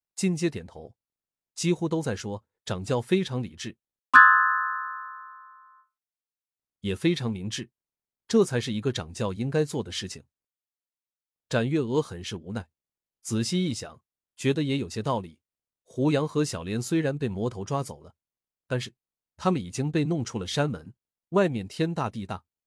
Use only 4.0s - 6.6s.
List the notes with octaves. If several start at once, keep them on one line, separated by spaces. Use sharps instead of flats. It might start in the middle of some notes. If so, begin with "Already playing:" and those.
C6 D#6 E6 F#6 G#6 A6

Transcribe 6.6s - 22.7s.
也非常明智，这才是一个掌教应该做的事情。展月娥很是无奈，仔细一想，觉得也有些道理。胡杨和小莲虽然被魔头抓走了，但是他们已经被弄出了山门，外面天大地大，